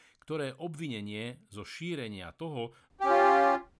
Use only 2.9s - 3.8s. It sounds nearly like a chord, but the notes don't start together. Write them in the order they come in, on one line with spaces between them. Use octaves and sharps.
G4 C#4 F4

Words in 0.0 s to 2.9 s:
ktoré obvinenie zo šírenia toho,